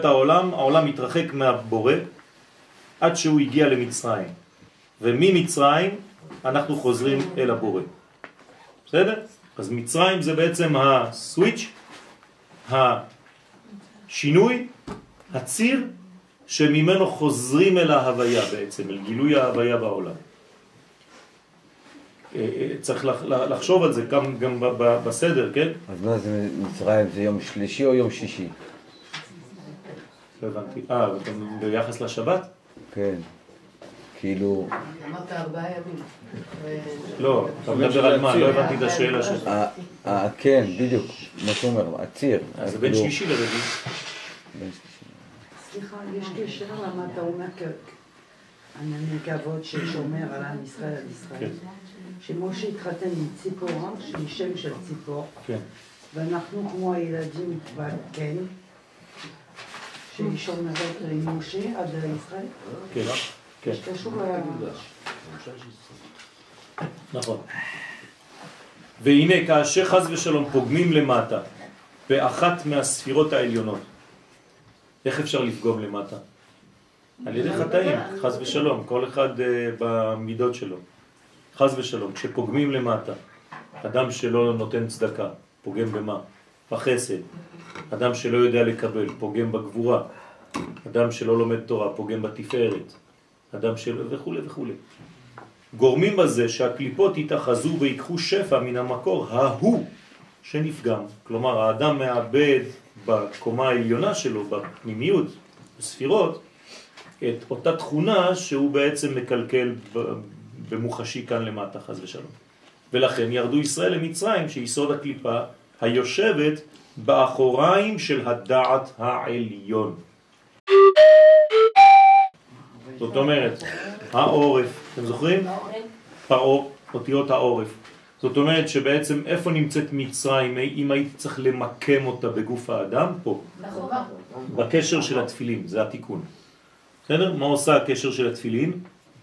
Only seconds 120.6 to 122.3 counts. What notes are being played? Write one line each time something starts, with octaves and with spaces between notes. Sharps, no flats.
G4
D#5
A4
G5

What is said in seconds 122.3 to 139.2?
זאת אומרת, העורף, אתם זוכרים? פרעה, אותיות העורף. זאת אומרת שבעצם איפה נמצאת מצרים אם הייתי צריך למקם אותה בגוף האדם? פה. בקשר של התפילין, זה התיקון. בסדר? מה עושה הקשר של התפילין?